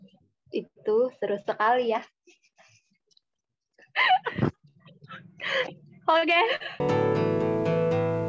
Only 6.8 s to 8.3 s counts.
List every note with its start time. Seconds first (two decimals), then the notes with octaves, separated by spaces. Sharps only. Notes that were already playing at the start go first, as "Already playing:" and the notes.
Already playing: D3 F#3 B3 D4
6.89 A2 A4
7.15 E3 A3
7.40 A2
7.65 E3 A3
7.91 A2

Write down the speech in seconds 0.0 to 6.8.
Itu seru sekali ya. Oke, okay.